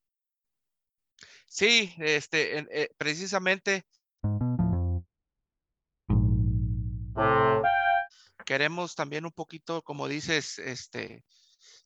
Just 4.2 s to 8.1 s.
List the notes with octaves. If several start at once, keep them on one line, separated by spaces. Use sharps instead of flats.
G#2
B2
D1 G#1 A2 F3
F2
A#1 G#2
A2 C3
F5 G5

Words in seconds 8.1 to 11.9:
queremos también un poquito, como dices, este, eh,